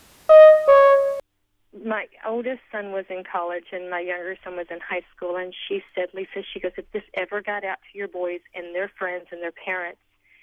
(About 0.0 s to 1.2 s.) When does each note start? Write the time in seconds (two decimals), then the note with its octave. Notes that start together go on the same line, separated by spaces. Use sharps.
0.29 D#5
0.68 C#5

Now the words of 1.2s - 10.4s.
My oldest son was in college and my younger son was in high school. And she said, Lisa, she goes, if this ever got out to your boys and their friends and their parents,